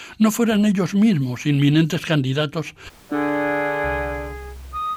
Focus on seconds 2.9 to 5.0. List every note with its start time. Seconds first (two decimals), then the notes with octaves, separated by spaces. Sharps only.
3.12 D3 D4 G#4
3.84 C2
4.73 D#6